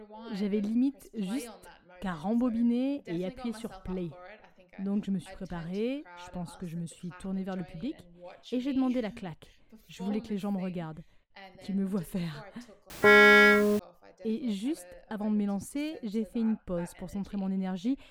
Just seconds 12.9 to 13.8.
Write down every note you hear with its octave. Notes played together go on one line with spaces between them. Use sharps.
G#3 C#4